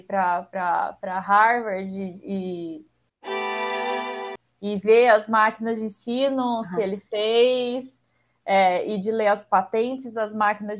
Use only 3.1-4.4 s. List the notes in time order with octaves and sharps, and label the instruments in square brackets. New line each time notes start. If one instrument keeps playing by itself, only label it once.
[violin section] A3 B3 G4 B5 A6